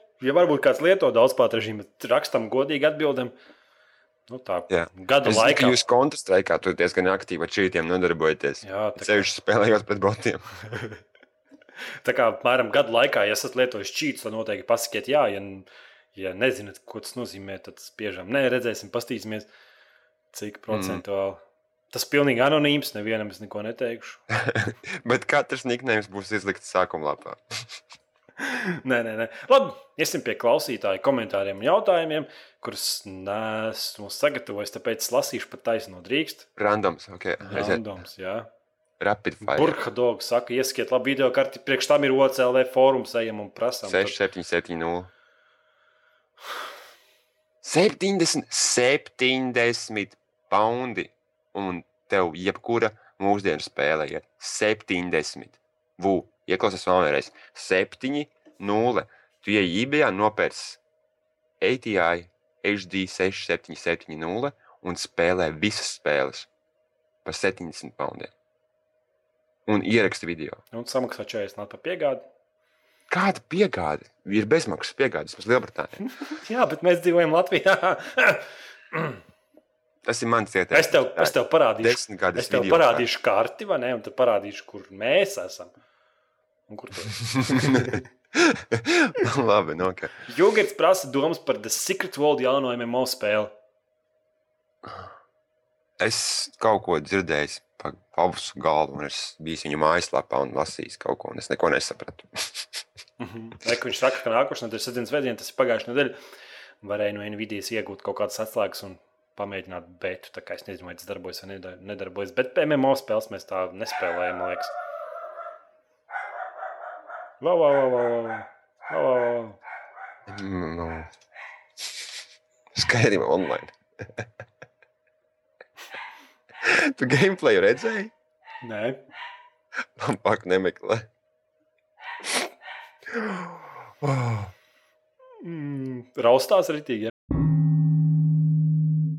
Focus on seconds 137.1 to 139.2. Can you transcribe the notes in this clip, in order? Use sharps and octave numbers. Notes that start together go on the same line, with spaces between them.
D#3 C4 C#4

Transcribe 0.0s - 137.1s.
ja varbūt kāds lieto daudz pār režīmu, rakstam godīgi atbildam. Nu, tā Jā. gada Es laikā. jūs kontrastraikā tur diezgan aktīvi ar šīm nodarbojaties. Jā, tā kā, Ceļš spēlējot pret botiem. tā kā apmēram gada laikā, ja esat lietojis čītus, tad noteikti pasakiet, jā, ja, ja nezināt, ko tas nozīmē, tad spiežam. Nē, redzēsim, pastīsimies, cik procentuāli. Mm. Tas pilnīgi anonīms, nevienam es neko neteikšu. Bet katrs niknējums būs izlikts sākuma lapā. Nē, nē, nē. Labi, iesim pie klausītāju komentāriem un jautājumiem, kurus nesmu sagatavojis. Tāpēc lasīšu pat taisno drīkst. Randoms, ok. Randoms, jā. Rapid fire. Burkhardogs saka, ieskiet labu video karti. Priekš tam ir OCLV fórums, ejam un prasām. 6, 7, 7, 0. 70, 70 poundi. Un tev jebkura mūsdienu spēle ir 70. Vū, ieklausies vēlreiz. 7, 0. Tu ej eBay, nopērci ATI HD 6770 un spēlē visas spēles par 70 poundiem. Un ieraksti video. Un samaksā 40 nāc par piegādi. Kāda piegāde? Ir bezmaksas piegādes pēc Lielbritānijas. Jā, bet mēs dzīvojam Latvijā. Tas ir mans ieteikums. es, tev, es tev parādīšu, es tev video parādīšu karti, vai ne? Un tad parādīšu, kur mēs esam. Tu esi? Labi, nu, ok. Jūgers prasa domas par The Secret World jauno MMO spēli. Es kaut ko dzirdēju pa pavusu galvu, un es biju viņa mājaslapā un lasīju kaut ko, un es neko nesapratu. Vai, ka viņš saka, ka nākošais nedēļas sestdienas vēdienā, tas ir pagājušā nedēļa, varēja no Nvidias iegūt kaut kādas atslēgas un pamēģināt bētu. Tā kā es nezinu, vai tas darbojas vai nedar- nedarbojas. Bet MMO spēles mēs tā nespēlējam, man liekas. Vau, vau. Vau, vau, vau. Mm, Nu, Skaidrība online. tu gameplay redzēji? Nē, Labāk nemeklē. Oh. mm, raustās ritīgi.